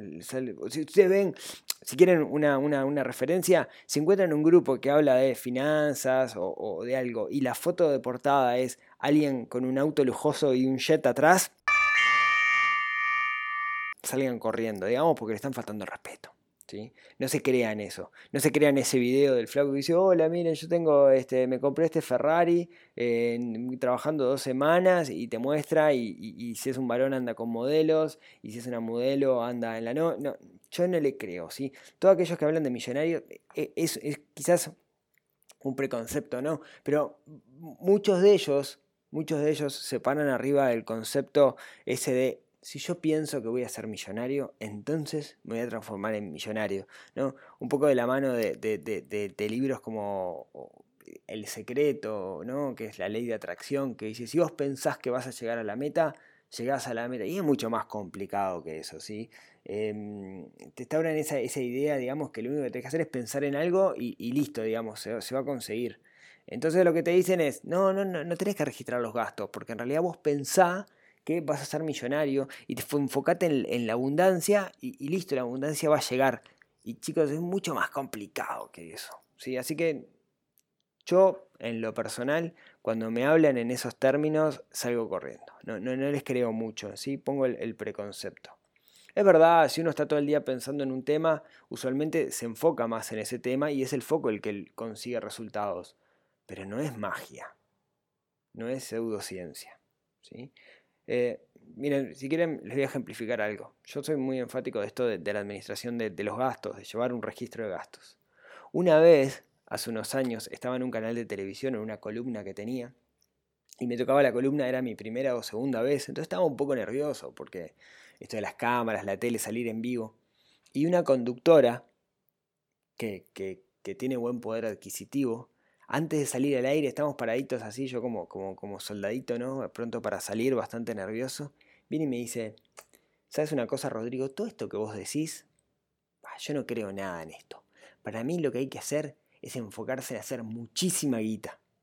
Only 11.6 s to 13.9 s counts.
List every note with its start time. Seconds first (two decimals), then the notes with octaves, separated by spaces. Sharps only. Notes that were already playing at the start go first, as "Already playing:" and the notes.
11.68 D6 D#6 A6 D7
11.95 A#6 C7 C#7 F7 G7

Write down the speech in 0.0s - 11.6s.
Si ustedes ven, si quieren una, referencia, si encuentran un grupo que habla de finanzas o, de algo y la foto de portada es alguien con un auto lujoso y un jet atrás,